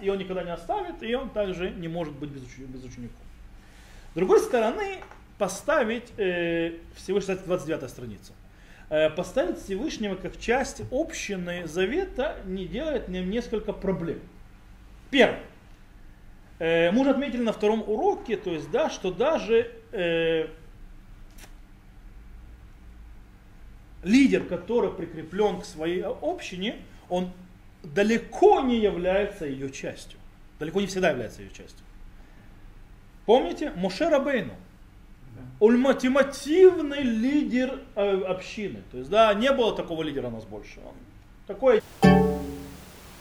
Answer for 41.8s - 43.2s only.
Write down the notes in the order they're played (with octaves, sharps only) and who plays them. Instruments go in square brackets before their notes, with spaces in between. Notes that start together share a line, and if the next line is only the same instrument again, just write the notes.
[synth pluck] C#2 D3 F#3 A4 G5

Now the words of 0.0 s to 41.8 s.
и он никогда не оставит, и он также не может быть без, учени- без учеников. С другой стороны, поставить э, Всевышнего, кстати, 29 страница, э, поставить Всевышнего как часть общины завета не делает нам несколько проблем. Первое. Э, мы уже отметили на втором уроке, то есть, да, что даже э, лидер, который прикреплен к своей общине, он далеко не является ее частью. Далеко не всегда является ее частью. Помните? Моше Рабейну. ультимативный лидер э, общины. То есть, да, не было такого лидера у нас больше. Он такой